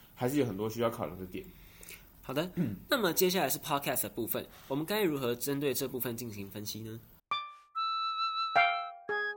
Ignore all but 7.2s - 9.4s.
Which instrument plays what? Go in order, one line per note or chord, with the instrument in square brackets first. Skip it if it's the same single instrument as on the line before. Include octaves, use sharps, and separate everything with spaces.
[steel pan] D6
[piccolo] E6
[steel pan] F5 G5
[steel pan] G#4 [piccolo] G#6